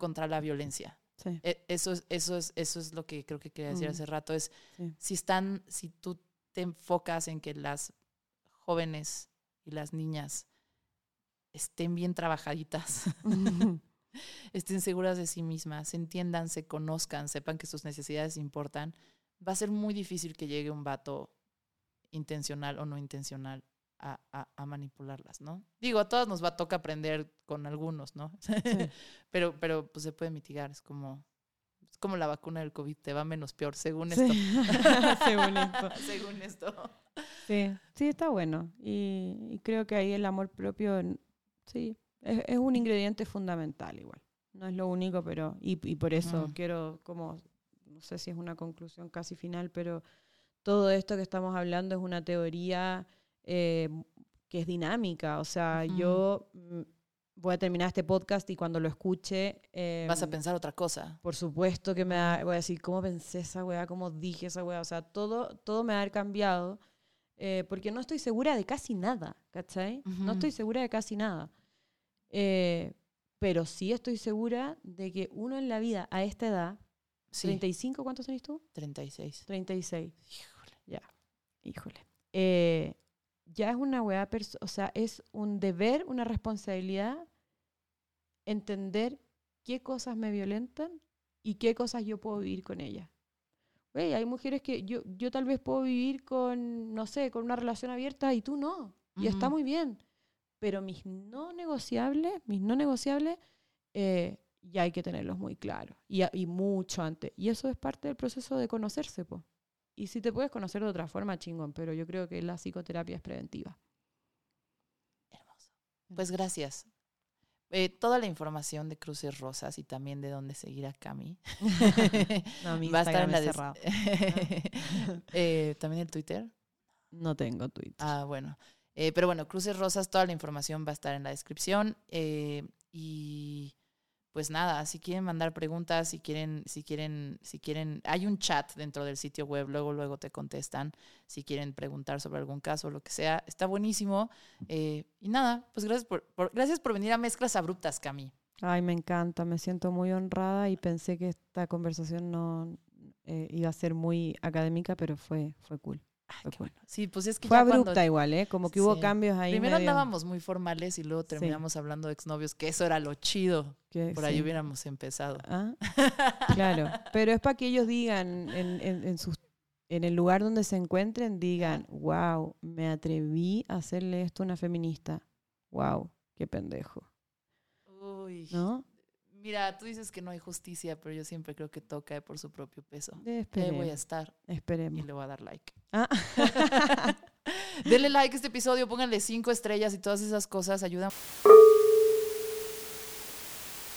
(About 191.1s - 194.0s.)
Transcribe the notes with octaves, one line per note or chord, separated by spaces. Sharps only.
G#4 A4